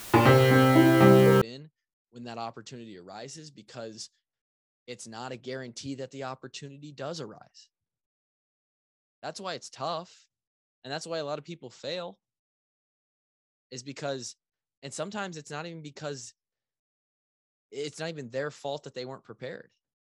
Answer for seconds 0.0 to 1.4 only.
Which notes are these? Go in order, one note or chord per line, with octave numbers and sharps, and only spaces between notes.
A#2
C3 A#4
C4
E4
C3 G3
A#4